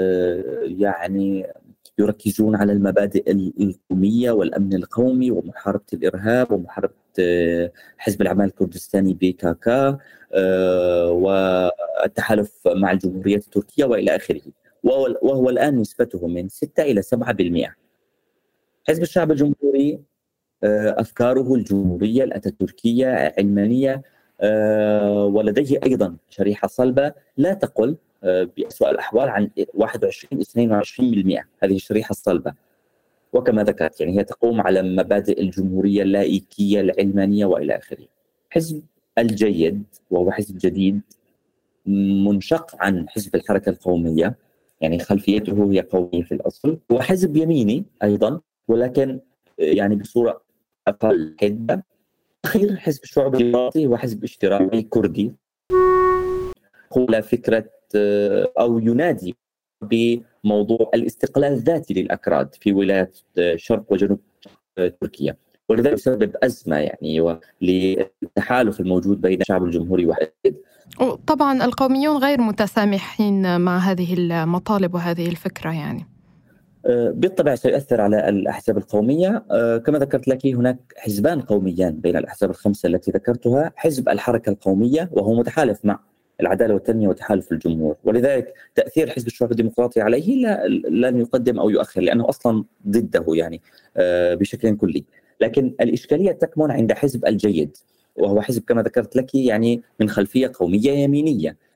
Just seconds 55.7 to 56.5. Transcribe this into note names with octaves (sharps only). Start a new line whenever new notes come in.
F#4